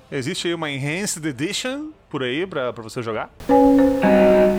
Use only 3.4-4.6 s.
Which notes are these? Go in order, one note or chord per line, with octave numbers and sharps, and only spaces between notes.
C#4 B4 C#5 G#5
C5
F#3 G3 C4 D#4 F#4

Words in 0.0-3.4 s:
Existe aí uma Enhanced Edition por aí pra, pra você jogar.